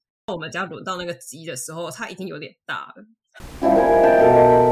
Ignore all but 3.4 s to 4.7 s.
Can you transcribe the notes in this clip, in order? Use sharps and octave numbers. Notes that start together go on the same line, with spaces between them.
F3 G3 E4 G4
A#4 D#5 G#5
D#5 G5 A5
B2 A4 A#4
B5